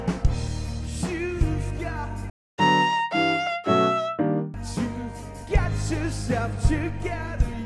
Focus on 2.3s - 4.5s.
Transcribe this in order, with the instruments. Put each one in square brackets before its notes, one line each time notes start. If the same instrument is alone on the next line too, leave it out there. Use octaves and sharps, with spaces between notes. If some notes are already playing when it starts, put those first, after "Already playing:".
[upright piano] D3 F#3 B3 [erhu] A#5
[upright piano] G2 E3 G3 [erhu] F5
[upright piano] B2 F#3 A3 C#4 F#4 [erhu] E5
[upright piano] D#3 G3 A#3 D4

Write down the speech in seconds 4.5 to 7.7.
to get yourself together.